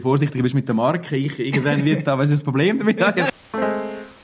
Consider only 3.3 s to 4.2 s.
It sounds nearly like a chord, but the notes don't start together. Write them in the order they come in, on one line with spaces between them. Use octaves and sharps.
A3 C4 G#3